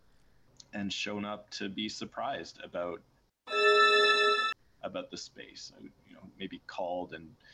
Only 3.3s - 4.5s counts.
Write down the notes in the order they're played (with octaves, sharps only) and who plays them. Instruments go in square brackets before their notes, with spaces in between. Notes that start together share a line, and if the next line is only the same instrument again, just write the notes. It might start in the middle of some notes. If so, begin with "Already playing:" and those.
[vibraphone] G#4 D#5 [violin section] E6 A6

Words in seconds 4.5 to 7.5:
about the space. I, you know, maybe called and